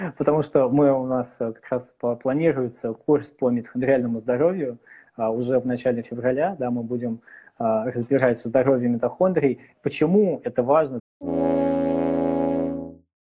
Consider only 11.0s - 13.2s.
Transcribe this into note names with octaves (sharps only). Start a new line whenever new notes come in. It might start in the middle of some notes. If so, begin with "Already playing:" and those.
E2 C#4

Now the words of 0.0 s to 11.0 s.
потому что мы у нас как раз планируется курс по митохондриальному здоровью а, уже в начале февраля, да, мы будем а, разбирать здоровье митохондрий. Почему это важно